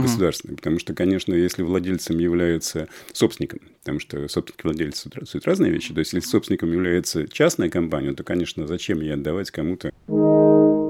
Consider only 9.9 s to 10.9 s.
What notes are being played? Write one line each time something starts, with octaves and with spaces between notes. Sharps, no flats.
D#3 G#3 D#4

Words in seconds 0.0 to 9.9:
государственная. Потому что, конечно, если владельцем является собственником, потому что собственники владельцы суть разные вещи. То есть, если собственником является частная компания, то, конечно, зачем ей отдавать кому-то?